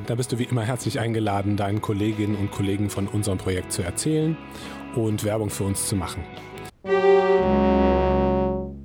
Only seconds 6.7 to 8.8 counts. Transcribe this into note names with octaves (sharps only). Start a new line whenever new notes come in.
F#3 G4
C#2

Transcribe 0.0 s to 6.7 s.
dann bist du wie immer herzlich eingeladen, deinen Kolleginnen und Kollegen von unserem Projekt zu erzählen und Werbung für uns zu machen.